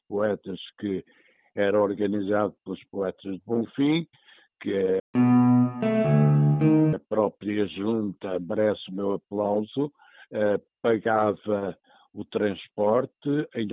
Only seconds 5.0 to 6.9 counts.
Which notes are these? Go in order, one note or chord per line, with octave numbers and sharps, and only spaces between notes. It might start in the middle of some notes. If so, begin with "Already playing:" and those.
B2
A3
D2
D#3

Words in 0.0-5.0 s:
Poetas, que era organizado pelos Poetas de Bonfim, que